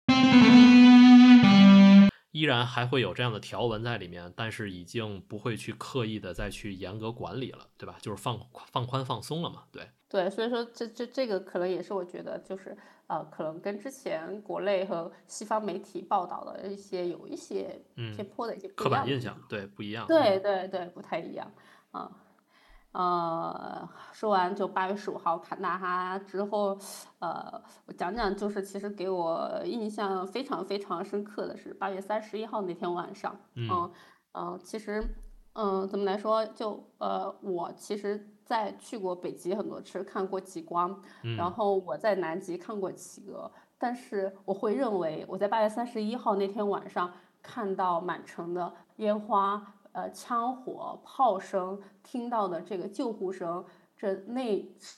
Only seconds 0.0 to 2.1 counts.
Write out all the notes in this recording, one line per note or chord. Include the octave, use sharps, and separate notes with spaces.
C4
C4
B3
A3
B3
G3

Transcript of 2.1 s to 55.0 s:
依然还会有这样的条文在里面，但是已经不会去刻意的再去严格管理了，对吧？就是放放宽放松了嘛，对。对，所以说这这这个可能也是我觉得就是呃，可能跟之前国内和西方媒体报道的一些有一些偏颇的一些刻板印象，对，不一样。对对对，不太一样啊。呃，说完就八月十五号坎大哈之后，呃，我讲讲就是其实给我印象非常非常深刻的是八月三十一号那天晚上，嗯嗯，其实嗯怎么来说，就呃我其实在去过北极很多次，看过极光，然后我在南极看过企鹅，但是我会认为我在八月三十一号那天晚上看到满城的烟花。呃，枪火、炮声，听到的这个救护声，这那